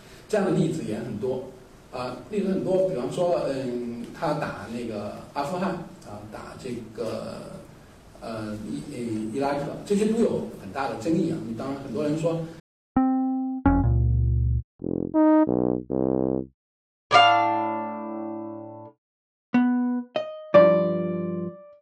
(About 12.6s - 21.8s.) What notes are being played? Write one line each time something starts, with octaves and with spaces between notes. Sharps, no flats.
C4
F#1 F2 C#4
C#2 A#2
F1
D#4
B1
C2
A2 D4 G4 F5
B3
D#5
G2 F3 D5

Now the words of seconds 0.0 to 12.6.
这样的例子也很多啊，例子很多。比方说，嗯，他打那个阿富汗啊，打这个呃伊伊拉克，这些都有很大的争议啊。当然很多人说，